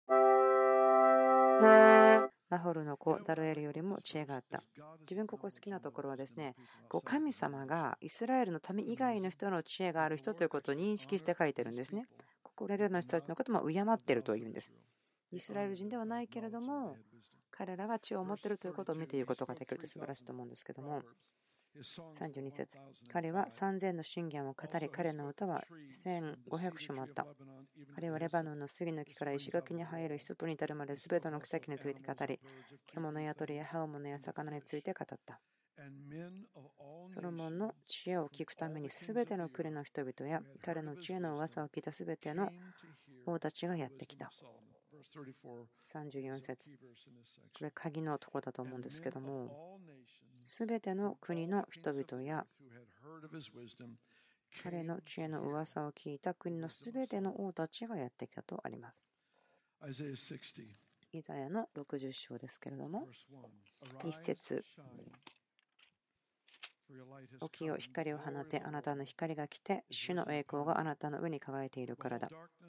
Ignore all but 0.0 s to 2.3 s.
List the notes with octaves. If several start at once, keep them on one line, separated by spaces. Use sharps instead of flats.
C4 G4 E5
A3